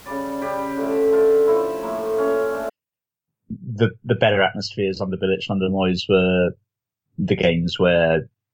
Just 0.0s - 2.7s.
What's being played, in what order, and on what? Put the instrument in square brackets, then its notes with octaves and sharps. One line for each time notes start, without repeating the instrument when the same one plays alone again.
[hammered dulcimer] C#3 G3 D5
C#3 G3 G4
D3 F3 A3
D3 F3 A3 F4
A2 F3 A3 E4
A2 F3 A3 A#3
A#2 A3 C#4
A#2 A3 D4